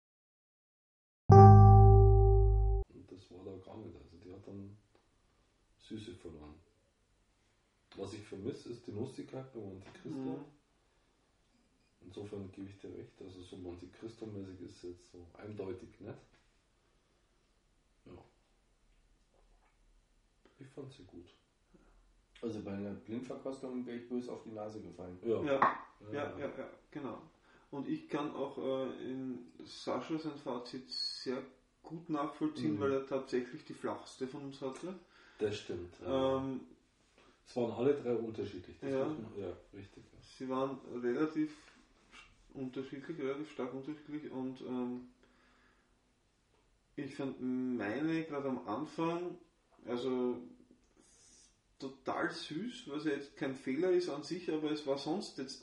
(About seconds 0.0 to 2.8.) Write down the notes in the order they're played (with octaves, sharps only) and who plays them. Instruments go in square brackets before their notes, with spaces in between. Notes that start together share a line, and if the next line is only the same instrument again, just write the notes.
[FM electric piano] G#1 G4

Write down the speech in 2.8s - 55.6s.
Und das war da gar nicht. Also die hat dann Süße verloren. Was ich vermisse, ist die Nussigkeit bei Monte Cristo. Mhm. Insofern gebe ich dir recht. Also so Monte Cristo-mäßig ist jetzt so eindeutig nicht. Ja. Ich fand sie gut. Also bei einer Blindverkostung wäre ich böse auf die Nase gefallen. Ja. Ja, ja, ja, ja, genau. Und ich kann auch äh, in Sascha sein Fazit sehr gut nachvollziehen, Mhm. weil er tatsächlich die flachste von uns hatte. Das stimmt. Ähm, es waren alle drei unterschiedlich. Das Ja. man- ja richtig. ja. sie waren relativ unterschiedlich, relativ stark unterschiedlich und ähm, ich fand meine gerade am Anfang, also total süß, was ja jetzt kein Fehler ist an sich, aber es war sonst jetzt